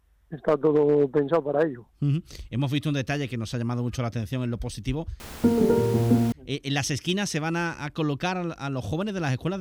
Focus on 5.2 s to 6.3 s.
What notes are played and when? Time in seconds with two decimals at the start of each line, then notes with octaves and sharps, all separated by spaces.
5.44 A#3 A#4
5.57 G3 A4
5.70 A#4
5.77 A#2
5.94 A#2
6.10 A#3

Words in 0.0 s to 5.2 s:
está todo pensado para ello. Uh -huh. Hemos visto un detalle que nos ha llamado mucho la atención en lo positivo.